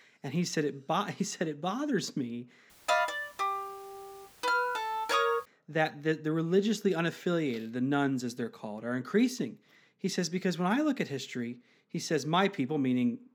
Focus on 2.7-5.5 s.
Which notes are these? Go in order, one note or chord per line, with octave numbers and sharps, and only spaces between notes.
D5 D#5 F5 B5
D5
G4
B4 F6
A4
A#4 C#5 C#6 D#6